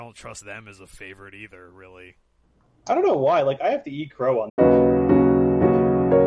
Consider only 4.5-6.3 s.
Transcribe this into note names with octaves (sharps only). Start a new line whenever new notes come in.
D#2 C#3 F#3 C#4 F#4 B4 D#5
D#2 C#3 F#3 C#4 F#4
D#2 C#3 F#3 C#4 F#4
A#4 C#5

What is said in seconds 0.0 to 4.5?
don't trust them as a favorite either, really. I don't know why. Like I have to eat crow on